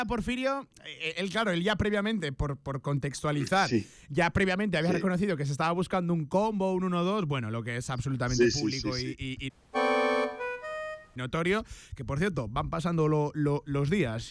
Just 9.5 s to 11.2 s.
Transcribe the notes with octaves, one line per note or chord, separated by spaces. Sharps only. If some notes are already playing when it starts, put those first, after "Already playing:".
B3 C4 A4 D5 G5 C#6
B4
D#5